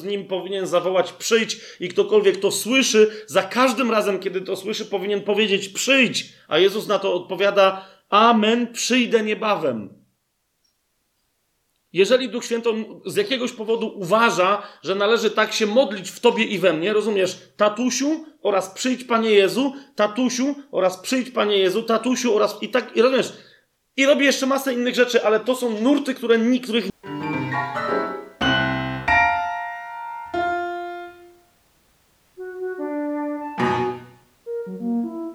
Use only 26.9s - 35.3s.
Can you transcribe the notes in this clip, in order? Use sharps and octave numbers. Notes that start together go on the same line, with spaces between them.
D3 G3
D#3 A5 D7
C3
F5 G#5 A5 B5 C#6 A#6
D#1 D5 D#5 E6 F#6 B6
F#3 C4 C#4 E4 G4 G#4
C2 C4 F#6 F#7
F5 A5 A#5 A#6 D7
F4
F#4
F#4
D4
A5
F#2 B2
A#4
F#3
A#3
E4